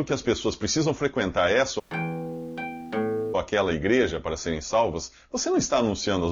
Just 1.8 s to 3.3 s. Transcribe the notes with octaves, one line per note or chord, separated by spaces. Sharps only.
E2 G5
G5
A2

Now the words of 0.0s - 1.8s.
que as pessoas precisam frequentar essa